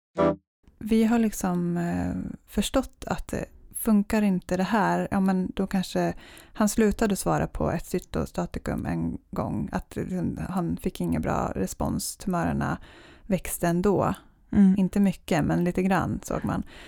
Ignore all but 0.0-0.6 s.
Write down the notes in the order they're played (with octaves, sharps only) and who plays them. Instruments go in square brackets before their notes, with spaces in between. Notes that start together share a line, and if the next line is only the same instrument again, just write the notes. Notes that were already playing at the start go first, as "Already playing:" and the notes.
[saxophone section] E2 E3 G3 D4